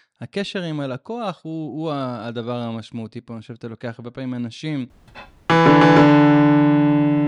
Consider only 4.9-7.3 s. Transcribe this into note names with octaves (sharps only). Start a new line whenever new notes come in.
E3
D3
E3
D3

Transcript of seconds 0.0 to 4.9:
הקשר עם הלקוח הוא, הוא הדבר המשמעותי פה, אני חושב שאתה לוקח הרבה פעמים אנשים,